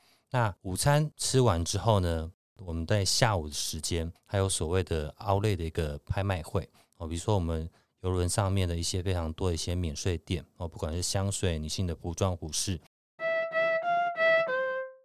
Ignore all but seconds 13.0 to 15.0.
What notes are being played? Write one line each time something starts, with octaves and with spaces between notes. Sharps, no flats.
E5
E5
F5
E5
C5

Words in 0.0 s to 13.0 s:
那午餐吃完之后呢，我们在下午的时间还有所谓的 outlet 的一个拍卖会哦，比如说我们 游轮上面的一些非常多的一些免税店哦，不管是香水、女性的服装服饰，